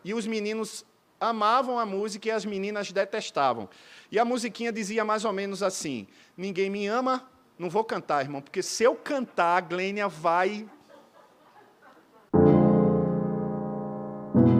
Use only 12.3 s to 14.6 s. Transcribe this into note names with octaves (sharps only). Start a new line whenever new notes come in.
F2 D3 F3 G#3
B2 G#3 B3 E4